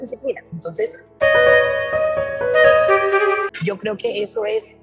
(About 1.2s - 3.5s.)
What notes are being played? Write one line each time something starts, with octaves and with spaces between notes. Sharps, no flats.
C#5 D#5
B4
C#5
D#5
C#5
B4
D#5
C#5 D#5
G4
G4
G#4
G4